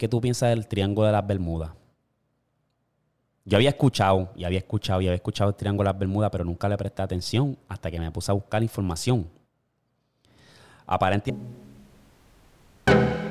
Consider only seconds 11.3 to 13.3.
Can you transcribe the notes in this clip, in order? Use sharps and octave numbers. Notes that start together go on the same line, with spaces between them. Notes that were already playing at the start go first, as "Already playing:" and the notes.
Already playing: B2 G#3 C#4
D2 C3 E3 G#3 C4 F#5